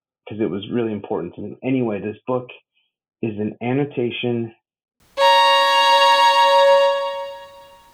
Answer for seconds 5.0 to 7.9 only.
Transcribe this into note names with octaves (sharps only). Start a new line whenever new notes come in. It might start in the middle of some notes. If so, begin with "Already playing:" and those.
C#5 A#5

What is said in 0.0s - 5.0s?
because it was really important to me. Anyway, this book is an annotation